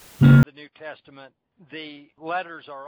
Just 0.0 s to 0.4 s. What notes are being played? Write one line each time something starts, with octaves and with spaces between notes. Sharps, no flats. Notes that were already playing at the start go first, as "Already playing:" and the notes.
C#3 A#3 C#4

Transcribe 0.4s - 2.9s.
the New Testament, the letters are